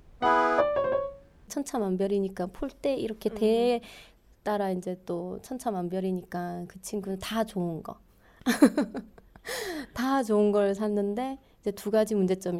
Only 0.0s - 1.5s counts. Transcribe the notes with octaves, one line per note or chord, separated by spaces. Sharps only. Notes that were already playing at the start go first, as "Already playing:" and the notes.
B3 E4 G#4 B4 F#5
D5
C#5
C5
C#5